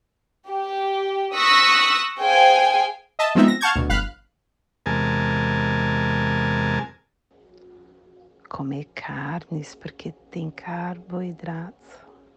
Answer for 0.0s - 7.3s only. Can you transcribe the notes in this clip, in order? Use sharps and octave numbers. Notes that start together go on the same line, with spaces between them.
G4
C#6 D#6 E6 F#6 A#6 B6
G#4 C5 F5 G5 G#5
D#5 E5 A5
F3 G#3 B3 C4 D#4 E5
A#6
F5 F#5 A5 C#6 G6 G#6
D2 B2
G1 F5 B5 F#6
E2 C3 G#3 A#4 G#5 A5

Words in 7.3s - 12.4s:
comer carnes porque tem carboidrato,